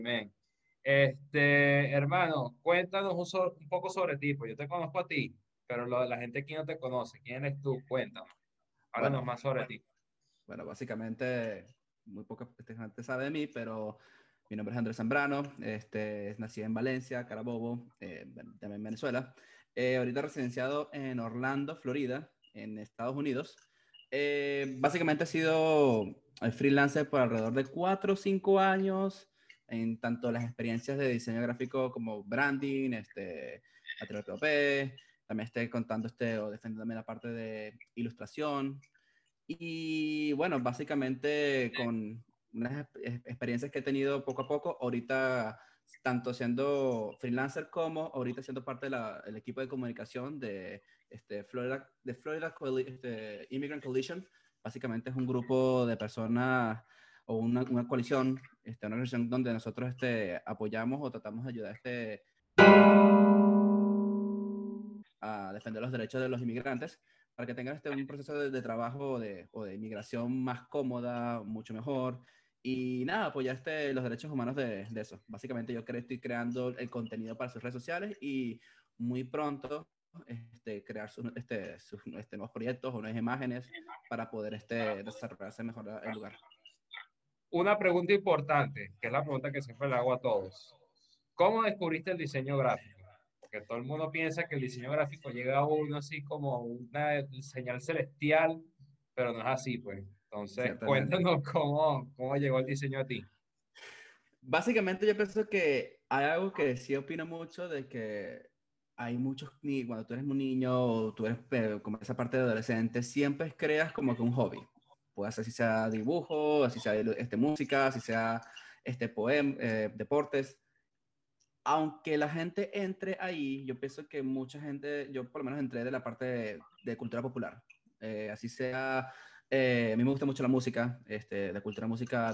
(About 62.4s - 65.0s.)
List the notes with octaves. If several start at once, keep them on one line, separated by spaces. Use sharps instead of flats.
G3 G#3 A#3 B4